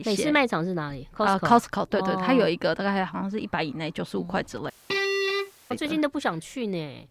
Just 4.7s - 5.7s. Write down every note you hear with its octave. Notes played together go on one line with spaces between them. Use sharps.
G4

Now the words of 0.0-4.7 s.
美式卖场是哪里？Costco，呃、Costco 对对，它有一个大概好像是一百以内，九十五块之类的。